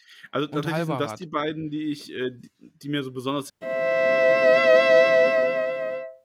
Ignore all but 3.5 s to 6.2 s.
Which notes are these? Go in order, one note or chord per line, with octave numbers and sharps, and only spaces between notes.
C5 E5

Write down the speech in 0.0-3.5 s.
Also Und tatsächlich sind das die beiden, die ich, äh, die, die mir so besonders